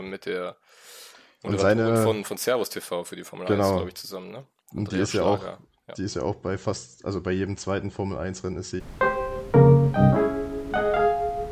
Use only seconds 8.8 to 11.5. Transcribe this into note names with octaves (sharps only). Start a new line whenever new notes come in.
G4 C5
F2 C#3 A#3 A#4
C2 G2 D#5 G5
C#4 E4 G#4
G#4 D#5 F#5
G#4 F5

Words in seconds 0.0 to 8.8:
äh, mit der und seine von, von Servus TV für die Formel genau. 1, glaube ich, zusammen, ne? Und die ist ja auch, ja. die ist ja auch bei fast, also bei jedem zweiten Formel 1 Rennen ist sie